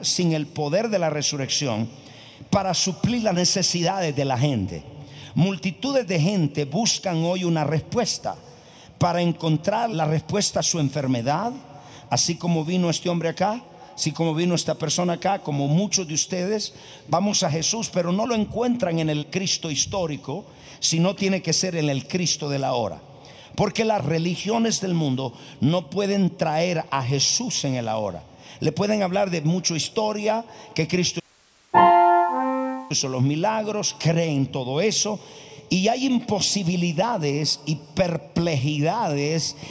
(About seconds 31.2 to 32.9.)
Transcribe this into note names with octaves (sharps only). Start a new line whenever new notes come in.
F4 A5 A#5 C6
C4